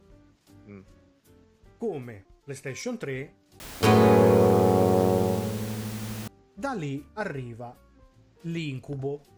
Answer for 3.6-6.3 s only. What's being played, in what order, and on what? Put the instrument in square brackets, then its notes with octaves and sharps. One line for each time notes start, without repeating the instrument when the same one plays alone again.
[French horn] F#2 [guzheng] A2 G#3 B3